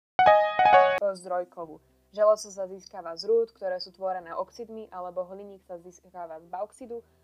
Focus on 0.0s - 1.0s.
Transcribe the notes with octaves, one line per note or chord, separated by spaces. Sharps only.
F#5
D#5 G#5
F#5
G#5
C#5 F#5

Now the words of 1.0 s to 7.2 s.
zdroj kovu. Železo sa získava z rúd, ktoré sú tvorené oxidmi, alebo hliník sa získava z bauxidu,